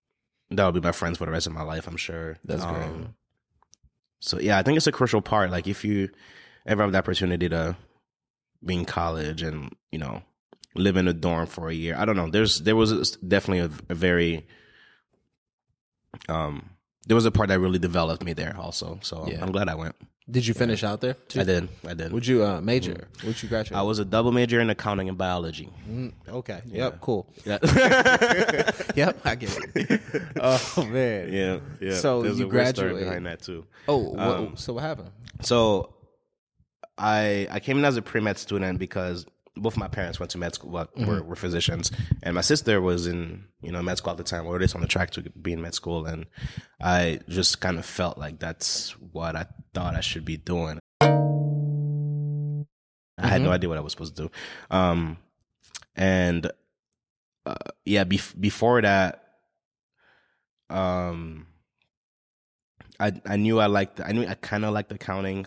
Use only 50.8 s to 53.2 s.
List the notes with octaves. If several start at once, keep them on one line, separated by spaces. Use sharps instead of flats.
D3 A#3 D#4 D5